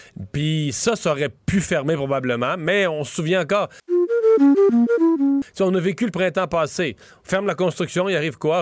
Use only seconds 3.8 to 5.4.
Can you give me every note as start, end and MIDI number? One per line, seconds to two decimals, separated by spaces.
3.89 4.04 65
4.08 4.22 70
4.22 4.36 69
4.39 4.53 61
4.56 4.69 67
4.71 4.86 58
4.88 4.98 70
4.99 5.15 64
5.18 5.38 61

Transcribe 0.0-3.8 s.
Puis ça, ça aurait pu fermer probablement, mais on se souvient encore.